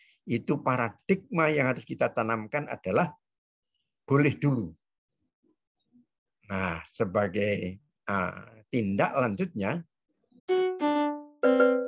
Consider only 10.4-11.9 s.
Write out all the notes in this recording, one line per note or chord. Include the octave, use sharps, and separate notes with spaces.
F#4
D4
C4 B4 D5
B4 D5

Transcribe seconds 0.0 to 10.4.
itu paradigma yang harus kita tanamkan adalah boleh dulu. Nah, sebagai uh, tindak lanjutnya